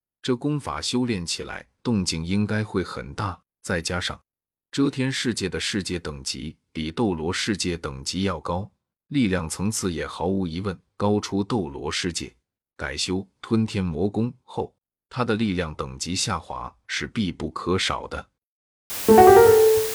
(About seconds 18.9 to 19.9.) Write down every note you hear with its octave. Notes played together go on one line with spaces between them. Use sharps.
A3
F#4
G4
A#4
A4